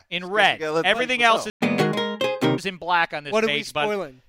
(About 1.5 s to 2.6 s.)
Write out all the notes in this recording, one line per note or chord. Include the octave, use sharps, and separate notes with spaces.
E2 A#2 G#3 B3
D#3 G#3 F#4 G#4 A#4
G#3 A#4
G#4 C5
C#2 C3 D#3 A#4